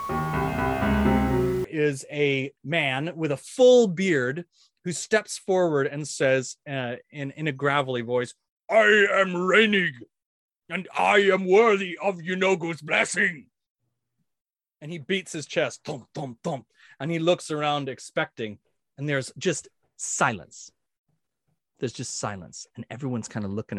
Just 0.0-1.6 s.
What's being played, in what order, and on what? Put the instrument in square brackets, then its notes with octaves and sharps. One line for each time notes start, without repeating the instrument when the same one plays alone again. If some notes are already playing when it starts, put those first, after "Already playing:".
Already playing: [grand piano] C#6
D#2
C2
C2
C#2
C3
F#3